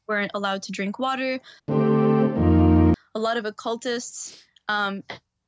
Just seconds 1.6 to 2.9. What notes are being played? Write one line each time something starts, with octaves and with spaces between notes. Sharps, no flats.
D3 A3 C4 G4
F2 D#3 A#3